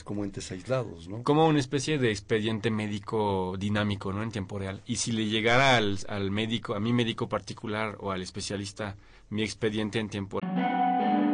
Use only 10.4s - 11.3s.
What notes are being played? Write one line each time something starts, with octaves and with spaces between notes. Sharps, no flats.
F#3
C4 B4 E5 F#5
G#3 A#3 B3 D4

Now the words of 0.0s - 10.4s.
como entes aislados, ¿no? Como una especie de expediente médico dinámico, ¿no? En tiempo real. Y si le llegara al, al médico, a mi médico particular o al especialista, mi expediente en tiempo